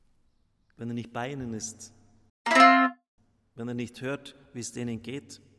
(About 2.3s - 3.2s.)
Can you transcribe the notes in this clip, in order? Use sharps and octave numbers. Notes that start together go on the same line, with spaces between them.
A#3 C4 E4 F4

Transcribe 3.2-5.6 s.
Wenn er nicht hört, wie es denen geht,